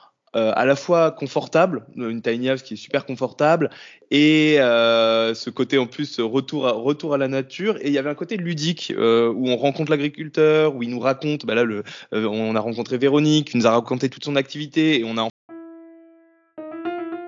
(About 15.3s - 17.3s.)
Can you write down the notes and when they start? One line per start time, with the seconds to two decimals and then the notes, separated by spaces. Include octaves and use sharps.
15.49 E4
16.58 D#4
16.71 E4
16.85 F4
16.98 E4
17.12 F4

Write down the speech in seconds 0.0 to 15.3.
euh, à la fois confortable, une tiny house qui est super confortable, et ce côté en plus retour à, retour à la nature. Et il y avait un côté ludique où on rencontre l'agriculteur, où il nous raconte. Bah là, on a rencontré Véronique, qui nous a raconté toute son activité, et on a en